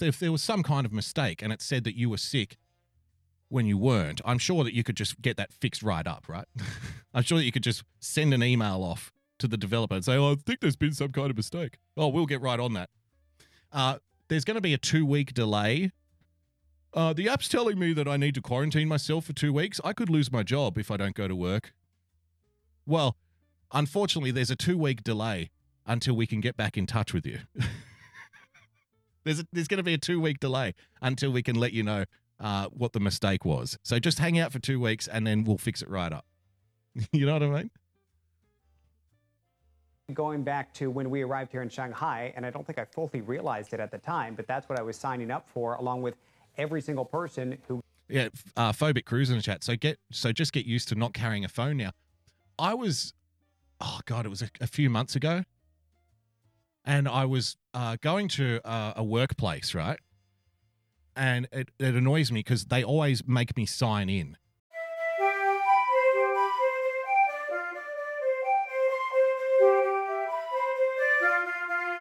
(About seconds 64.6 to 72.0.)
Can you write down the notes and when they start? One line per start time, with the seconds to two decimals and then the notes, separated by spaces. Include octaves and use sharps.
64.72 E5
64.95 E5
65.19 G4
65.42 G5
65.65 B5
65.88 C5
66.11 G4
66.35 B5
66.57 C5
66.81 C5
67.03 G5
67.27 D5
67.50 F4
67.73 D5
67.96 D5
68.20 C5
68.43 G5
68.66 C5
68.89 C6
69.12 C5
69.35 C5
69.58 G4
69.82 G4
70.04 E5
70.28 B5
70.51 C5
70.74 C5
70.97 D5
71.20 F4
71.44 F4
71.67 F4